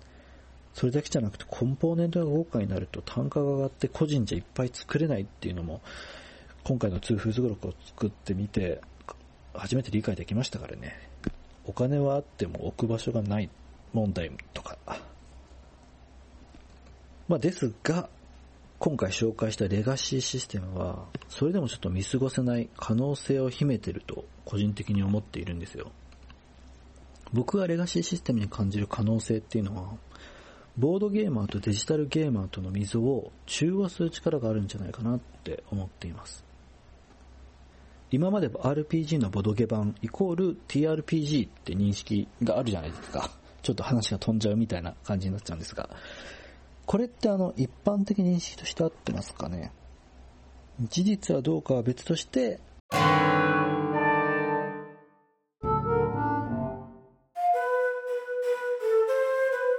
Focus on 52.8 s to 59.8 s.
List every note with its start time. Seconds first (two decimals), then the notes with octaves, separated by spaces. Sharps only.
52.92 G2 D3 D#3 C4 B4 C#5
53.94 D#4 D5 A5
55.63 C#2 A2 F#3 A4
55.85 D3 A#4
56.13 A2 C#4 D4
56.44 F#1 C3 A#3
57.36 F5
57.54 B4
58.08 B4
58.44 B4
58.81 A4
59.08 C5
59.52 B4